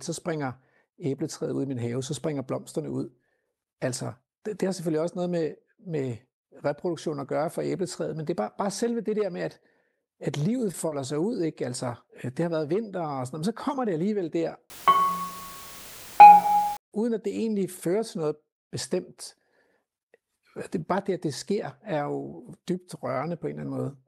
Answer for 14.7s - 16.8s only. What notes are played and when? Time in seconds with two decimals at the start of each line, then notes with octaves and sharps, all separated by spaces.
14.88 C#6
16.20 G#5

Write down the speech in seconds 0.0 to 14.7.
Så springer æbletræet ud i min have, så springer blomsterne ud. Altså, det, det har selvfølgelig også noget med, med reproduktion at gøre for æbletræet, men det er bare, bare selve det der med, at, at livet folder sig ud, ikke? Altså, øh, det har været vinter og sådan noget, men så kommer det alligevel der,